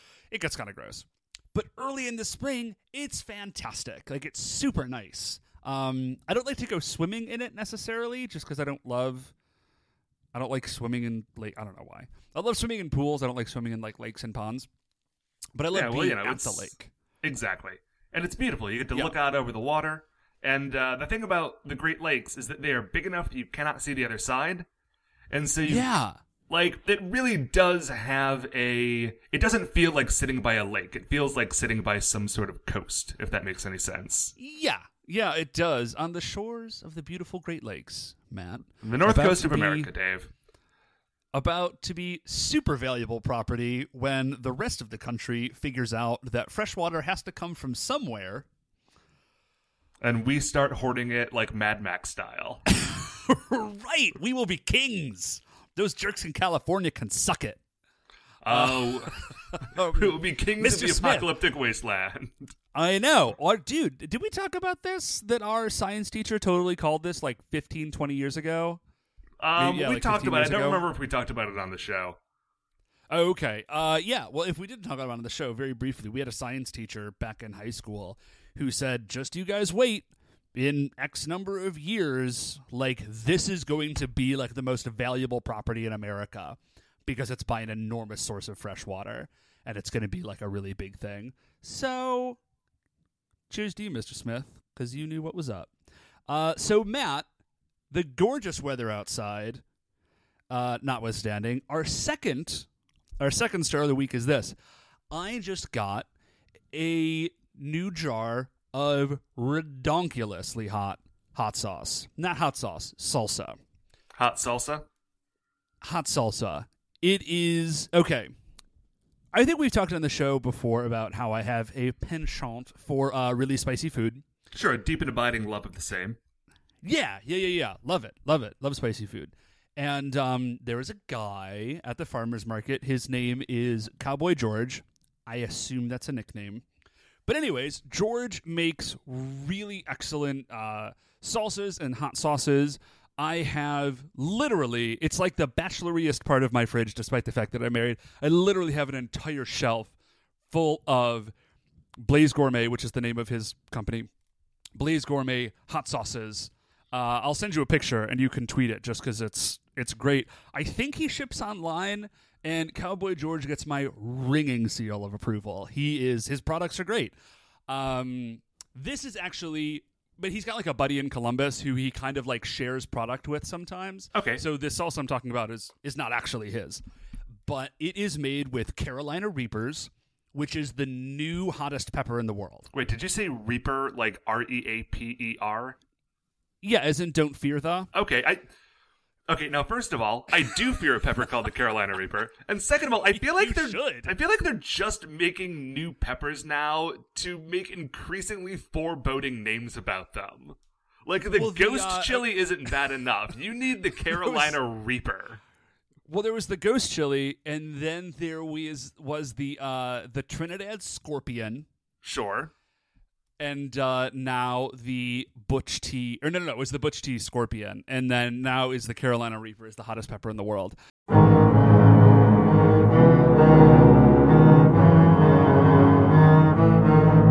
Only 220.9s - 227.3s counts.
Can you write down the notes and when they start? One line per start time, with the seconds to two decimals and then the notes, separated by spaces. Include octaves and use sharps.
221.09 A1 G#2 D#3
221.54 C#3
221.99 C#3
222.45 D#3
222.90 C#2 B2 E3
223.36 D#3
224.27 D#3
224.72 G#1 F#2 C#3 E3
225.17 D#3
225.63 D#3
226.08 D#3
226.54 A1 A2 E3
226.84 D#3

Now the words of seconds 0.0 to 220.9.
it gets kind of gross. But early in the spring, it's fantastic. Like it's super nice. Um, I don't like to go swimming in it necessarily, just because I don't love. I don't like swimming in lake. I don't know why. I love swimming in pools. I don't like swimming in like lakes and ponds. But I love Yeah, well, being you know, at the lake. Exactly. And it's beautiful. You get to Yeah. look out over the water. And uh, the thing about the Great Lakes is that they are big enough that you cannot see the other side. And so you, Yeah. Like, it really does have a. It doesn't feel like sitting by a lake. It feels like sitting by some sort of coast, if that makes any sense. Yeah, yeah, it does. On the shores of the beautiful Great Lakes, Matt. The north About coast of be- America, Dave. About to be super valuable property when the rest of the country figures out that fresh water has to come from somewhere. And we start hoarding it like Mad Max style. right, we will be kings. Those jerks in California can suck it. Oh, we will be kings of Mr. the Smith. apocalyptic wasteland. I know. Or, dude, did we talk about this? That our science teacher totally called this like 15, 20 years ago? Um, Yeah, we like talked about it. I don't ago. remember if we talked about it on the show. Oh, okay. Uh, yeah. Well, if we didn't talk about it on the show very briefly, we had a science teacher back in high school who said, "Just you guys wait. In X number of years, like this is going to be like the most valuable property in America because it's by an enormous source of fresh water, and it's going to be like a really big thing." So, cheers to you, Mr. Smith, because you knew what was up. Uh, so Matt, the gorgeous weather outside, uh, notwithstanding, our second our second star of the week is this. I just got a new jar of redonkulously hot hot sauce. Not hot sauce, salsa. Hot salsa? Hot salsa. It is okay. I think we've talked on the show before about how I have a penchant for uh, really spicy food. Sure, a deep and abiding love of the same. Yeah, yeah, yeah, yeah. Love it. Love it. Love spicy food. And um, there was a guy at the farmer's market. His name is Cowboy George. I assume that's a nickname. But, anyways, George makes really excellent uh, salsas and hot sauces. I have literally, it's like the bacheloriest part of my fridge, despite the fact that I'm married. I literally have an entire shelf full of Blaze Gourmet, which is the name of his company, Blaze Gourmet hot sauces. Uh, I'll send you a picture and you can tweet it just because it's it's great. I think he ships online, and Cowboy George gets my ringing seal of approval. He is his products are great. Um, this is actually, but he's got like a buddy in Columbus who he kind of like shares product with sometimes. Okay. so this sauce I'm talking about is is not actually his, but it is made with Carolina Reapers, which is the new hottest pepper in the world. Wait, did you say Reaper like R E A P E R? Yeah, as in don't fear the. Okay, I. Okay, now first of all, I do fear a pepper called the Carolina Reaper, and second of all, I feel like You they're should. I feel like they're just making new peppers now to make increasingly foreboding names about them. Like the Well, the, ghost uh, chili isn't bad enough. You need the Carolina Reaper. Well, there was the ghost chili, and then there was was the uh, the Trinidad Scorpion, Sure. And uh, now the Butch T. Or no, no, no, it was the Butch T Scorpion, and then now is the Carolina Reaper, is the hottest pepper in the world,